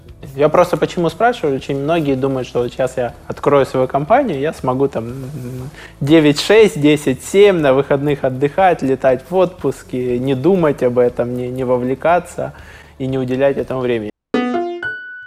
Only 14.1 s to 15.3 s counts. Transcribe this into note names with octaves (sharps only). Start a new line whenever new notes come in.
B3
F4
F#6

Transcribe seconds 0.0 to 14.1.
Я просто почему спрашиваю, очень многие думают, что вот сейчас я открою свою компанию, я смогу там 9-6, 10-7 на выходных отдыхать, летать в отпуске, не думать об этом, не, не вовлекаться и не уделять этому времени.